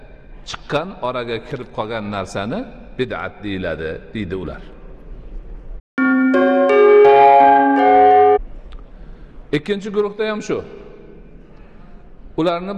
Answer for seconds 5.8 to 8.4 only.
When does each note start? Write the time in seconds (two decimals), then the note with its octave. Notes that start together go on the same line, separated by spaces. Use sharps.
5.98 C4
6.34 F#4 C#5
6.69 G#4
7.05 C#5 F5 G#5
7.40 C#4
7.76 G#4 C5 F#5
8.11 G#4